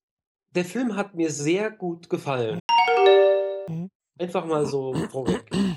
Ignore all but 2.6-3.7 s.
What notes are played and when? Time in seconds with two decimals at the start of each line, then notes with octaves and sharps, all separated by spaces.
2.69 A#5
2.78 F#5
2.88 A#4
2.97 G4
3.06 D5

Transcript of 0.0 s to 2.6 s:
der Film hat mir sehr gut gefallen.